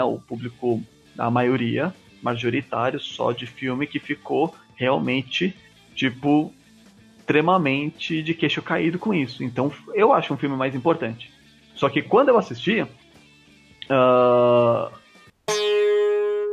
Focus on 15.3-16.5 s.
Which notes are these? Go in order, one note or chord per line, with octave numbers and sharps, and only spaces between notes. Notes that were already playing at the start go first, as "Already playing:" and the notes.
G#3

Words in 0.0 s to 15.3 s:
O público, a maioria, majoritário, só de filme que ficou realmente, tipo, extremamente de queixo caído com isso. Então eu acho um filme mais importante. Só que quando eu assisti, ah,